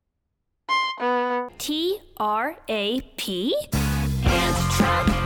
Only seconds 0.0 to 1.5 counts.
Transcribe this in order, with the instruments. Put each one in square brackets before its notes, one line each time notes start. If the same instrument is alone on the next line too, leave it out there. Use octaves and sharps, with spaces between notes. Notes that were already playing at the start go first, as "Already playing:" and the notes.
[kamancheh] C6
B3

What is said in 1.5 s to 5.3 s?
T R A P. Ant trap,